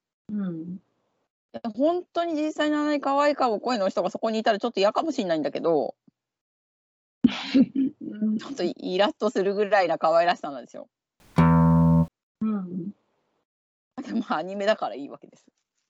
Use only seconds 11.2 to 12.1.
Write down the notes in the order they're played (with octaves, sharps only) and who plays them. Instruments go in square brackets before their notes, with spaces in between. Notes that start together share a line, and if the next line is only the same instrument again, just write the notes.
[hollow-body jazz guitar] E2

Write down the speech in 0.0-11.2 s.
うん。本当に実際にあんなに可愛い顔声の人がそこにいたらちょっと嫌かもしれないんだけど、うんちょっとイラッとするぐらいな可愛らしさなんですよ。